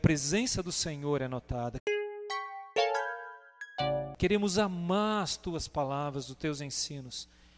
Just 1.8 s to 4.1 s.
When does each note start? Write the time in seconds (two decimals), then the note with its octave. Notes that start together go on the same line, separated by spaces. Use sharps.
1.87 G#4
2.30 G5 C#6 B6
2.76 A4 A#4 C#5 F5 G#5 A5
2.94 B5 F6 G6 G#6
3.61 G#6
3.78 A1 C#3 D5 F#5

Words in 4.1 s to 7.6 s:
Queremos amar as tuas palavras, os teus ensinos